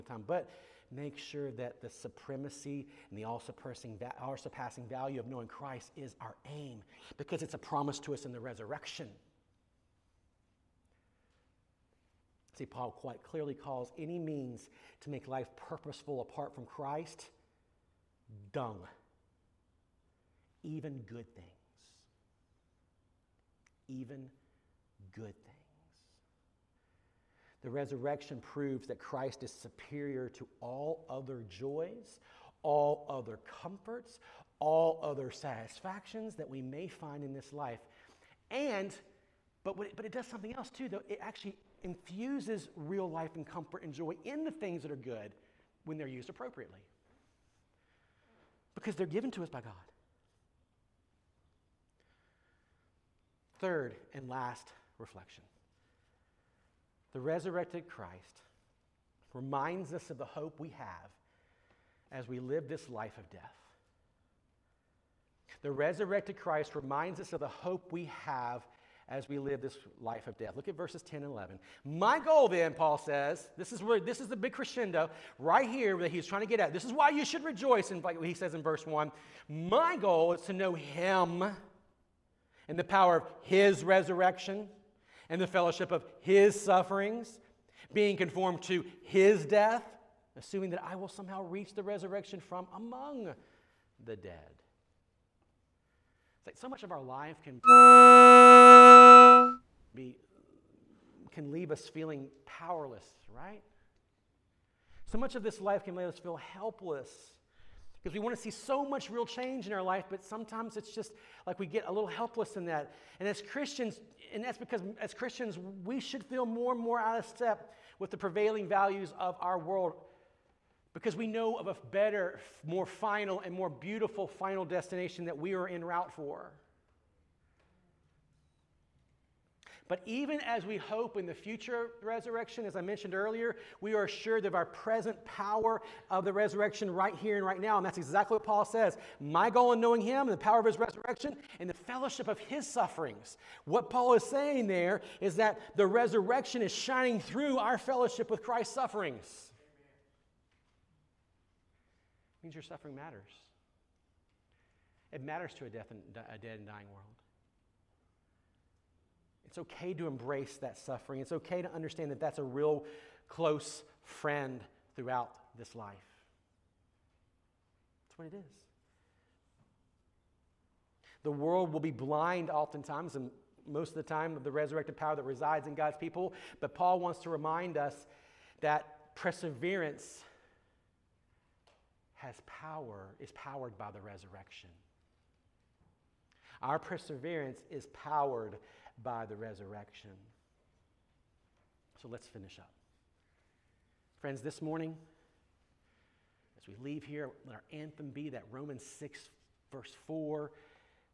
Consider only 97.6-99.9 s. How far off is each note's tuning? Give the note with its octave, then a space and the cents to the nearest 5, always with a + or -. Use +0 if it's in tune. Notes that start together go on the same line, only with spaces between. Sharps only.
B3 +0 E6 +0